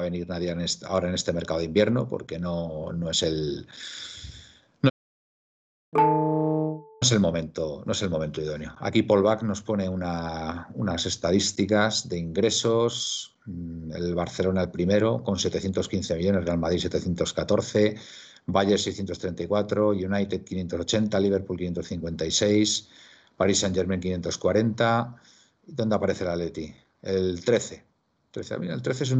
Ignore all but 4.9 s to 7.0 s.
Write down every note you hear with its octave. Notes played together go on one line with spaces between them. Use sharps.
D#3 A4 A5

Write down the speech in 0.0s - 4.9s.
venir nadie ahora en este mercado de invierno porque no, no es el no